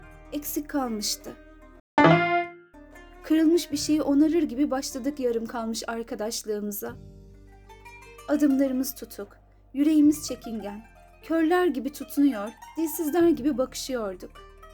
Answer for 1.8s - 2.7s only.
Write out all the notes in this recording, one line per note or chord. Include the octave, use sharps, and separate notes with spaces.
D4
E3
F4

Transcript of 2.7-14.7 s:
Kırılmış bir şeyi onarır gibi başladık yarım kalmış arkadaşlığımıza. Adımlarımız tutuk, yüreğimiz çekingen, körler gibi tutunuyor, dilsizler gibi bakışıyorduk.